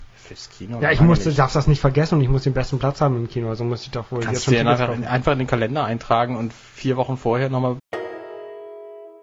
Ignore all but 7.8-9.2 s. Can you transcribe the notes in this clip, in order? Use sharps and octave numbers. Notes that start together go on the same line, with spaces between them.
E4 F#4 G#4 A#4 D#5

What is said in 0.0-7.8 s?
Fürs Kino? Ja, ich musste, darfst das nicht vergessen und ich muss den besten Platz haben im Kino, also muss ich doch wohl Kannst jetzt du dir Tickets einfach, einfach in den Kalender eintragen und vier Wochen vorher nochmal.